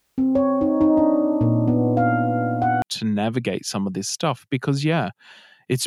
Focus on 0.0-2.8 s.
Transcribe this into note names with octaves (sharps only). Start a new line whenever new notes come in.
C4
C#5
D#4
D#4
D4
A#2
B3
F5
F#5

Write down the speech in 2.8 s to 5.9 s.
to navigate some of this stuff because yeah it's